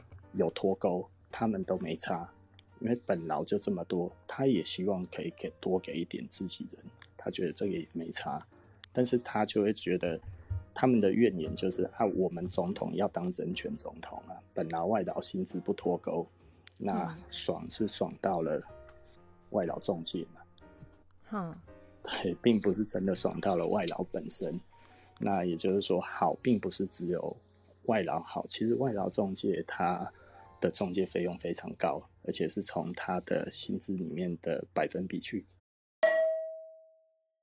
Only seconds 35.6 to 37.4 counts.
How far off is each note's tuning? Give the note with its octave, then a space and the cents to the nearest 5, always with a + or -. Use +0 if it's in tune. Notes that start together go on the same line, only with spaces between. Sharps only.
E5 -45